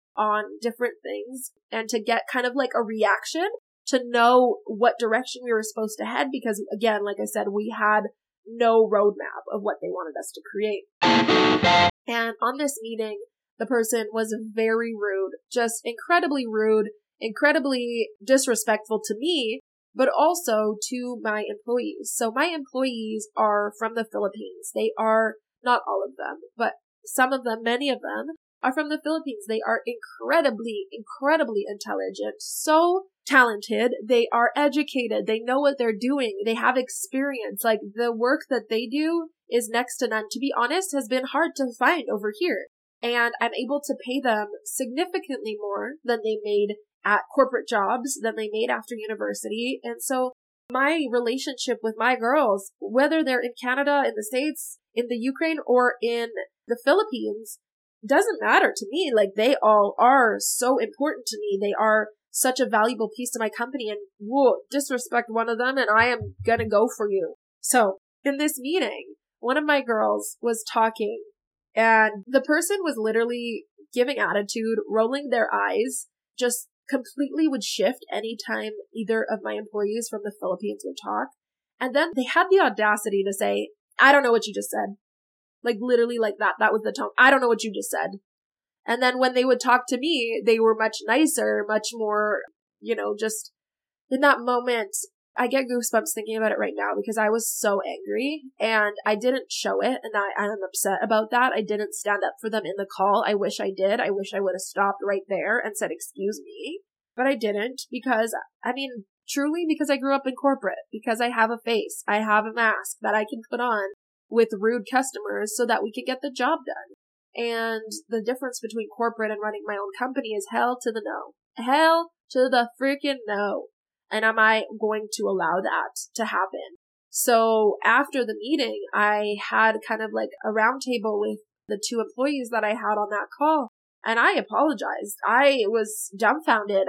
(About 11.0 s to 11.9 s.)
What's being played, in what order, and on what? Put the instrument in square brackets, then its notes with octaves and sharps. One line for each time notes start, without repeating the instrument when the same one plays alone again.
[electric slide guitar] A#3 B3 E4 G#4 C5 A5
D#4 F#4 A4
G2 C5 F5 A5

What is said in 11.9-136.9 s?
And on this meeting, the person was very rude, just incredibly rude incredibly disrespectful to me, but also to my employees. So my employees are from the Philippines. They are not all of them, but some of them, many of them are from the Philippines. They are incredibly, incredibly intelligent, so talented. They are educated. They know what they're doing. They have experience. Like the work that they do is next to none. To be honest, has been hard to find over here. And I'm able to pay them significantly more than they made at corporate jobs than they made after university. And so my relationship with my girls, whether they're in Canada, in the States, in the Ukraine, or in the Philippines, doesn't matter to me. Like they all are so important to me. They are such a valuable piece to my company and whoa, disrespect one of them and I am gonna go for you. So in this meeting, one of my girls was talking and the person was literally giving attitude, rolling their eyes, just completely would shift anytime either of my employees from the Philippines would talk. And then they had the audacity to say, I don't know what you just said. Like literally like that. That was the tone. I don't know what you just said. And then when they would talk to me, they were much nicer, much more, you know, just in that moment, I get goosebumps thinking about it right now because I was so angry and I didn't show it and I, I'm upset about that. I didn't stand up for them in the call. I wish I did. I wish I would have stopped right there and said, excuse me. But I didn't because, I mean, truly because I grew up in corporate, because I have a face, I have a mask that I can put on with rude customers so that we could get the job done. And the difference between corporate and running my own company is hell to the no. Hell to the freaking no. And am I going to allow that to happen? So after the meeting, I had kind of like a roundtable with the two employees that I had on that call. And I apologized. I was dumbfounded.